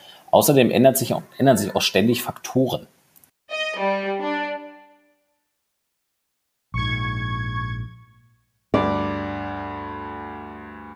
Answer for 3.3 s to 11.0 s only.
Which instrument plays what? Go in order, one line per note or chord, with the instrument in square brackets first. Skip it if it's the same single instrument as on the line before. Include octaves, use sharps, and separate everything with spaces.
[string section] D#5
G3
D4
[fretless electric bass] A#1 G#2 [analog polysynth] C#6 G#6
[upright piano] D2 G2 [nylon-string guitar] D5